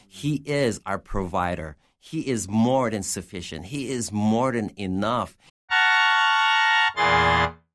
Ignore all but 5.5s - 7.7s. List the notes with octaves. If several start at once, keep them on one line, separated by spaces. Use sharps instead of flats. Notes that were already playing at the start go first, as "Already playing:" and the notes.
F#5 A5 A#5 C#6 F6
E2 A#2 E3 G#4 C6 A6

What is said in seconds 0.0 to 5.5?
He is our provider. He is more than sufficient. He is more than enough.